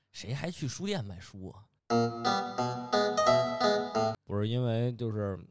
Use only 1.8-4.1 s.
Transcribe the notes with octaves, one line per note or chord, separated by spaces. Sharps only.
A#2
G3 B3
B2
G#3 B3
D#5
B2 E5
G#3 B3
A2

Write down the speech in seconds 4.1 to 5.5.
不是因为就是